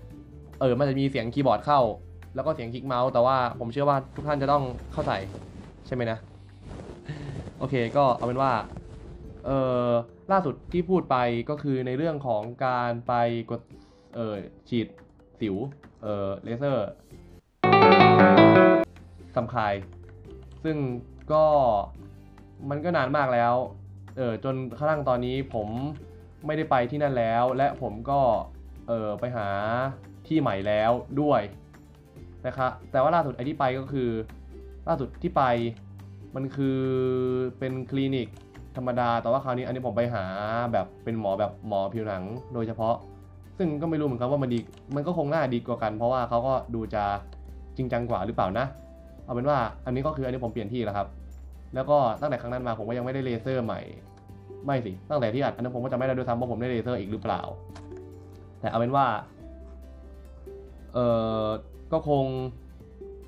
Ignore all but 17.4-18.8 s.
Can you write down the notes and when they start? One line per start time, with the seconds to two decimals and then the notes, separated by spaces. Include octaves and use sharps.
17.64 A1 F#4
17.73 G4
17.82 G2 F#3 A4
17.92 G4
18.00 A1 F#4
18.19 G2 F#3
18.37 A1 E4
18.55 F#3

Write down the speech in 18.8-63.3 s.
สำคายซึ่งก็มันก็นานมากแล้วเออจนกระทั่งตอนนี้ผมไม่ได้ไปที่นั่นแล้ว และผมก็เออไปหาที่ใหม่แล้วด้วยนะครับแต่ว่าล่าสุดไอที่ไปก็คือล่าสุดที่ไปมันคือเป็นคลินิกธรรมดา แต่ว่าคราวนี้อันนี้ผมไปหาแบบเป็นหมอแบบหมอผิวหนังโดยเฉพาะซึ่งก็ไม่รู้เหมือนกันว่ามันดีมันก็คงน่าดีกว่ากัน เพราะว่าเขาก็ดูจะจริงจังกว่าหรือเปล่านะเอาเป็นว่าอันนี้ก็คืออันนี้ผมเปลี่ยนที่แล้วครับแล้วก็ตั้งแต่ครั้งนั้นมาผมก็ยังไม่ได้เลเซอร์ใหม่ไม่สิ ตั้งแต่ที่อัดอันนั้นผมก็จะไม่ได้ด้วยซ้ำว่าผมได้เลเซอร์อีกหรือเปล่าแต่เอาเป็นว่าเออก็คง